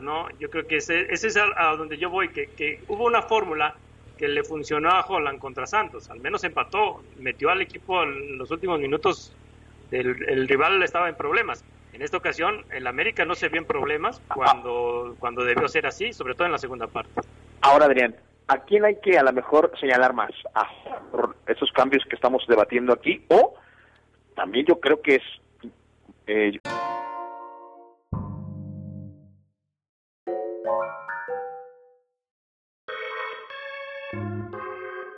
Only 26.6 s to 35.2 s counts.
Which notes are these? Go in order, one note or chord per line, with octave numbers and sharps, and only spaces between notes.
D4 F4 A#4 C#5 F5
G2 D3 F3 G#3
F4 A4 C5 C#5 F#5
C#5 D5 E5 G#5 A#5 C6
C#6 E6 F6 D7
A#5 D#6 F6 F#6 G#6 A6
B4 G5
A4 B4 C5 D#5 C#6
C#5 A5 C#6
G#2 F4
F#4 G#4 C5